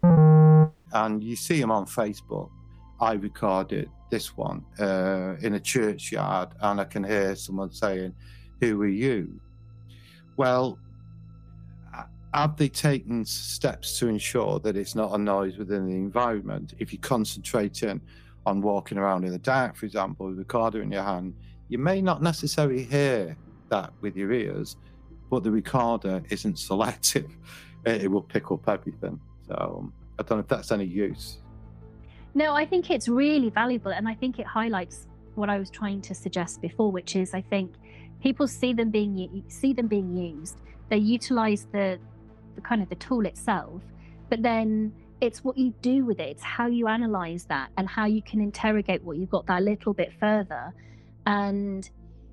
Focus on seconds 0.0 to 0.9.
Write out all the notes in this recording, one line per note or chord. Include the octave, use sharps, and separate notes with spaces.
F3
E3
D#3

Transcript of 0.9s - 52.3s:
And you see them on Facebook. I recorded this one uh, in a churchyard, and I can hear someone saying, Who are you? Well, have they taken steps to ensure that it's not a noise within the environment? If you're concentrating on walking around in the dark, for example, with a recorder in your hand, you may not necessarily hear that with your ears, but the recorder isn't selective. It will pick up everything. So I don't know if that's any use. No, I think it's really valuable, and I think it highlights what I was trying to suggest before, which is I think people see them being see them being used. They utilize the, the kind of the tool itself, but then it's what you do with it. It's how you analyze that and how you can interrogate what you've got that little bit further. And